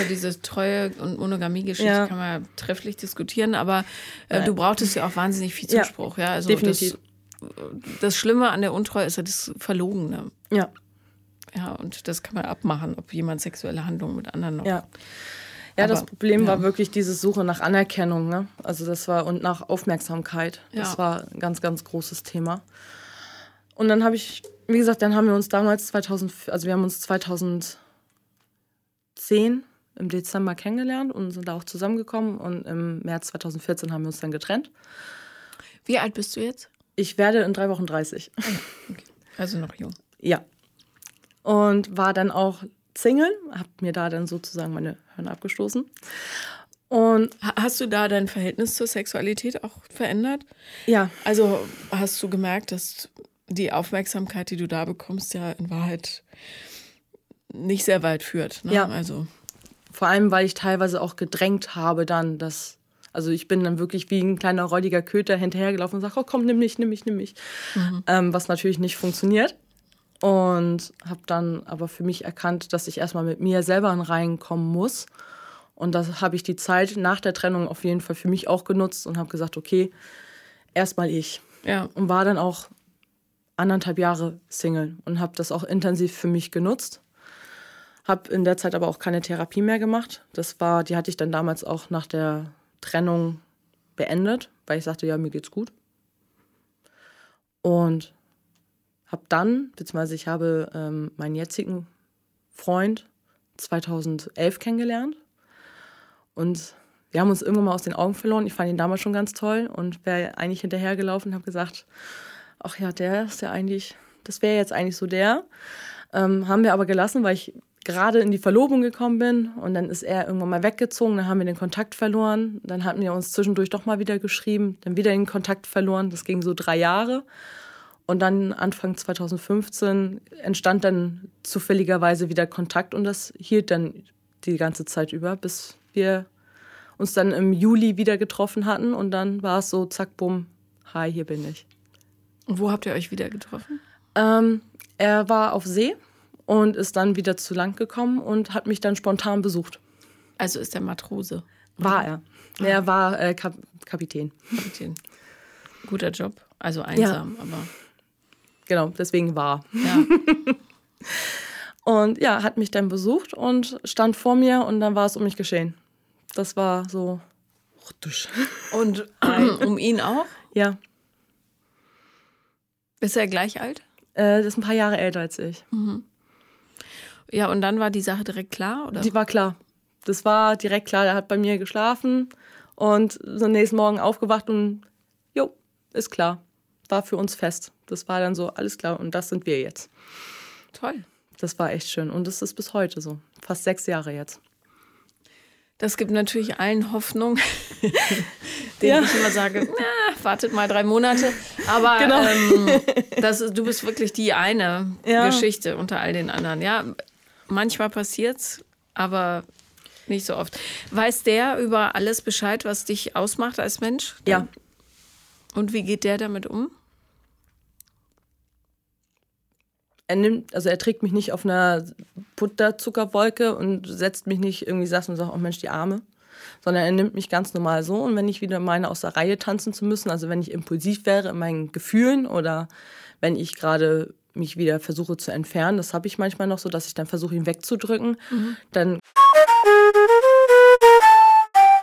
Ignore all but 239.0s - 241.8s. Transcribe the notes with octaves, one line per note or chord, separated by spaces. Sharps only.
C#6
D#5
A#5
G#4
G#4
A#4
C5
B4
A#4
A5
G5